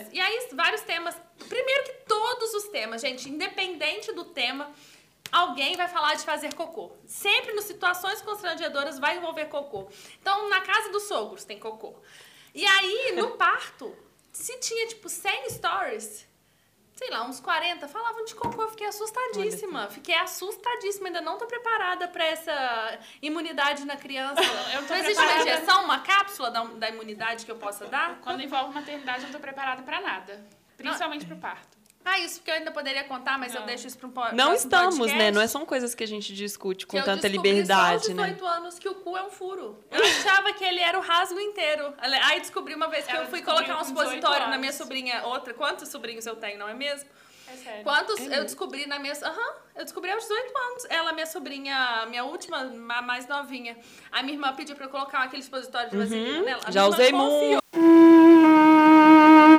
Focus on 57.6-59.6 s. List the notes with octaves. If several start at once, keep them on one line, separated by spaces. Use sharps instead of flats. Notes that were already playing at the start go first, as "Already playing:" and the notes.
E4
D#4